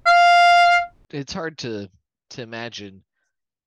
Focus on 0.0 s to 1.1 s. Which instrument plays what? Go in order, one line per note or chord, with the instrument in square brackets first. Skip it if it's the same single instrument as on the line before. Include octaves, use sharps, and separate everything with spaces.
[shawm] F5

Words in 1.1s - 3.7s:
It's hard to to imagine